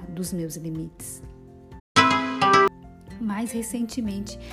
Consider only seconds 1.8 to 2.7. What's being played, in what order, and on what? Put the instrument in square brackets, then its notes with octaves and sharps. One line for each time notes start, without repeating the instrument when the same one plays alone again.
[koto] C4 E4 B4
G#4
[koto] G3 [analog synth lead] G4
[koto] E4